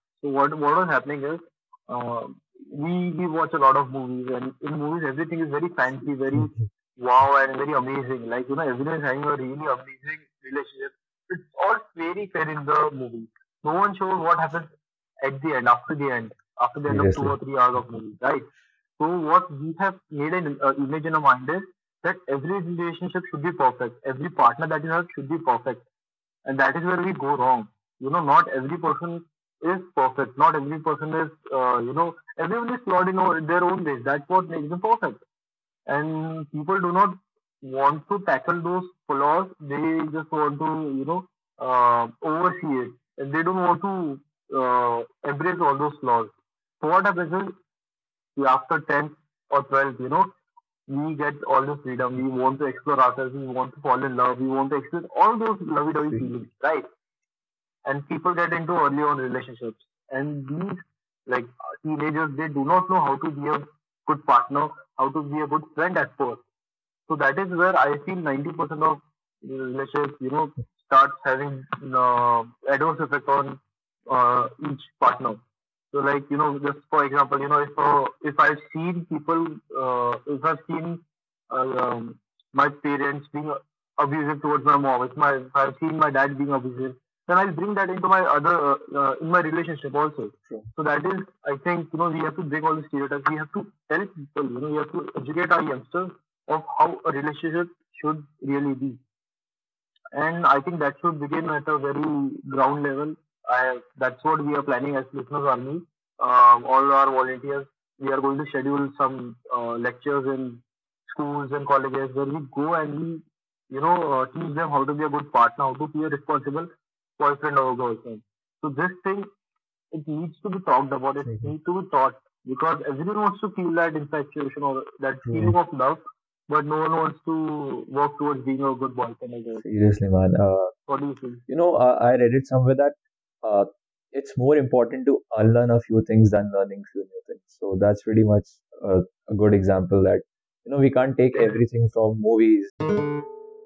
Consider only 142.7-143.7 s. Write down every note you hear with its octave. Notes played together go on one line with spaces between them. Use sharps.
D#3
G#3
D3